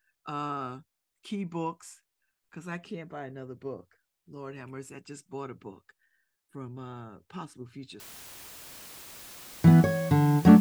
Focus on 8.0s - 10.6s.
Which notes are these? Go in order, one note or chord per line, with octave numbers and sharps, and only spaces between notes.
E3 B3
C#5
D3
F#3 A3 D4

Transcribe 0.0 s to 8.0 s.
uh key books, because I can't buy another book. Lord mercy, I just bought a book from uh Possible Future.